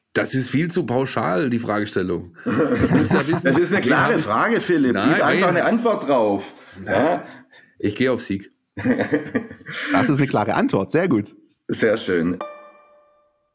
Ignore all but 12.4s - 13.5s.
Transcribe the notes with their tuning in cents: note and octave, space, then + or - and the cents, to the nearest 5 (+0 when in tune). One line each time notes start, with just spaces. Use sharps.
D5 +15